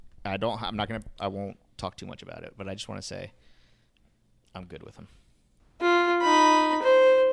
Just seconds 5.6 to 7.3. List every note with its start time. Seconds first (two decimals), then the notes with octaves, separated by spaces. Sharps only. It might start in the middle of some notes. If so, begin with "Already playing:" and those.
5.81 F4
6.22 D#4 B5
6.82 C5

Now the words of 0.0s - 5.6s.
I don't. I'm not gonna. I won't talk too much about it, but I just want to say I'm good with him.